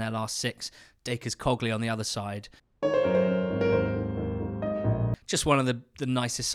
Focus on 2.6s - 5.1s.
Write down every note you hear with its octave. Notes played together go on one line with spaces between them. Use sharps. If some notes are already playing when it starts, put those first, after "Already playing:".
D#3 C#5
C5
F#2 A#4
C5
F#2
G#1
A#4
D#2 C5
D#3
D#2
D#2
G#2 D#5
A#1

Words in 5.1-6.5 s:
Just one of the, the nicest